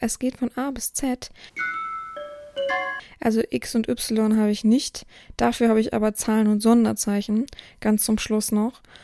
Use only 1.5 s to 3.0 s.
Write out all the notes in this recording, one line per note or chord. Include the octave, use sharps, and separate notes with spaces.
E6 F#6 C7 C#7
E6
D5
C#5 F#7
F#5 C6 C#6 G#6 A6 C7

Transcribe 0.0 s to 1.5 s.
Es geht von A bis Z.